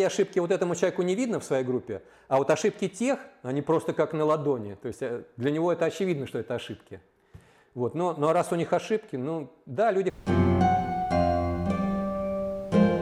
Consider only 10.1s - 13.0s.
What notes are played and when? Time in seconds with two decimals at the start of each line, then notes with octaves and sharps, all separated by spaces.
10.27 F#2 C3 F3 B3 F4
10.61 F#5
11.11 F2 F5
11.66 G3 D5
12.72 F3 G#3 A#4 C5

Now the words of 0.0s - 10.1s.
ошибки вот этому человеку не видно в своей группе, а вот ошибки тех, они просто как на ладони. То есть э, для него это очевидно, что это ошибки. Вот. Но, но раз у них ошибки, ну да, люди